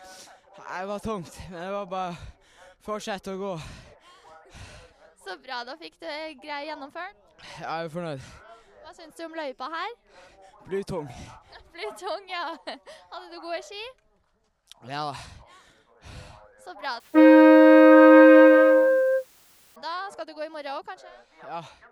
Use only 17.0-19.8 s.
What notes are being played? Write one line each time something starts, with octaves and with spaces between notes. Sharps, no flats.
D#4 C5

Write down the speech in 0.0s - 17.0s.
Det var tungt, men det var bare å fortsette å gå. Så bra, da fikk du grei gjennomført. Jeg er fornøyd. Hva syns du om løypa her? Blir tung. Blir tung, ja. Hadde du gode ski? Ja da. Så bra.